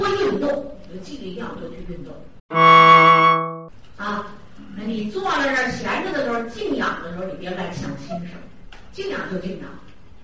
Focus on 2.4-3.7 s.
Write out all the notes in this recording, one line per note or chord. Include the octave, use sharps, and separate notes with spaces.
E3 C#6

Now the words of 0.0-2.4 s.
多运动，就记得一定要多去运动，